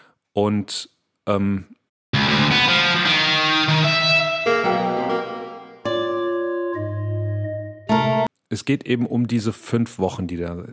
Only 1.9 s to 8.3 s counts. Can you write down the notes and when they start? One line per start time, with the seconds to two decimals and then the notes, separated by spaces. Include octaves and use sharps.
2.14 C#2
2.28 D2
2.51 B3
2.69 F3
3.05 D#3
3.68 D#3
3.84 E5
4.46 A#3 G#4
4.64 B2 F#3 F5 G5
4.97 F#3 C4 G4
5.09 A#3
5.85 F4 C#5 D5
6.75 G#2 D#5
7.89 C3 A3 A#4 A#5